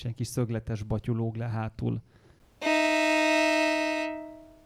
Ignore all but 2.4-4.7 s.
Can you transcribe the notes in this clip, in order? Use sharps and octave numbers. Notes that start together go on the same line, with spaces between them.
D#4 E5